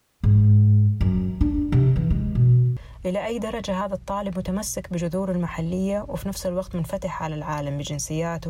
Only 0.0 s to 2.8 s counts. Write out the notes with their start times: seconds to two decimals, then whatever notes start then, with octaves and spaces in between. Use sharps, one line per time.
0.23 G#2
1.01 F#2
1.41 D4
1.72 C3
1.96 E3
2.10 G#3
2.35 B2